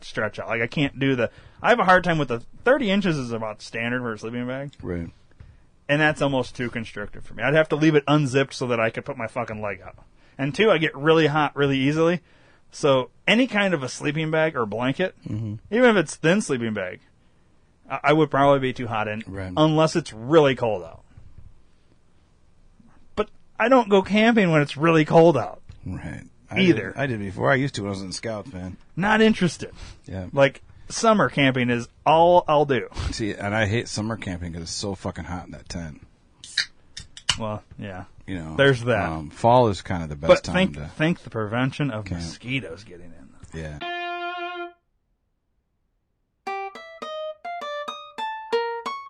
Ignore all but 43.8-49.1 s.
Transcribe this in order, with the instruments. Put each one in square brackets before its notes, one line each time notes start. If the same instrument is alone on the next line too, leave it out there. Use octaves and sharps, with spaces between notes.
[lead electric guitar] F4
[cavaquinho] G4
E5
D#5
F5
D5
D#6
A5
A#4
C#6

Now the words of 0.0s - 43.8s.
to stretch out. Like I can't do the. I have a hard time with the thirty inches is about standard for a sleeping bag, Right. and that's almost too constrictive for me. I'd have to leave it unzipped so that I could put my fucking leg out. And two, I get really hot really easily. So any kind of a sleeping bag or blanket, Mhm. even if it's thin sleeping bag, I, I would probably be too hot in Right. unless it's really cold out. But I don't go camping when it's really cold out. Right. I Either. Did, I did before. I used to when I was in Scouts, man. Not interested. Yeah. Like summer camping is all I'll do. See, and I hate summer camping because it's so fucking hot in that tent. Well, yeah. You know, There's that. Um, fall is kind of the best but time think to. think the prevention of Camp. mosquitoes getting in Yeah,